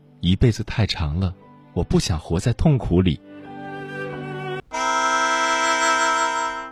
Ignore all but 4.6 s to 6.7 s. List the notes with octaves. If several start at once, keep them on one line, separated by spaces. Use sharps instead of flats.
C4 E4 A#4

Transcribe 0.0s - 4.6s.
一辈子太长了，我不想活在痛苦里。